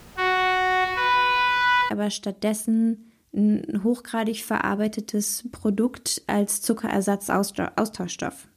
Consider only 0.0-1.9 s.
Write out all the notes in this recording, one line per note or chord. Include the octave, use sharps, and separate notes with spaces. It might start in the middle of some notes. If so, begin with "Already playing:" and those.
F#4
B4